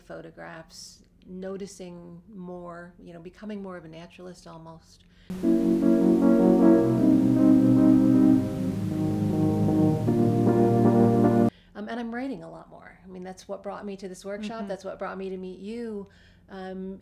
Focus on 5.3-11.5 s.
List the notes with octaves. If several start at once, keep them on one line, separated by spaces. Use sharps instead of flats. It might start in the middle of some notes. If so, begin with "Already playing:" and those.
Already playing: F#3
A#3 C#4 E4
F#3
A#3 C#4 E4
F#3
A#3 C#4 E4
F#3
A#3 C#4 E4
B2
G3 C4 D#4
B2
G3 C4 D#4
B2
G3 C4 D#4
B2
G3 C4 D#4
G#2
D#3 F#3
G#2
D#3 F#3
G#2
D#3 F#3
G#2
D#3 F#3
A#2
G3 A#3 D4 F4
A#2
G3 A#3 D4 F4
A#2
G3 A#3 D4 F4
A#2
G3 A#3 D4 F4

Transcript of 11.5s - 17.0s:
Um, and I'm writing a lot more. I mean, that's what brought me to this workshop. Mm-hmm. That's what brought me to meet you. Um,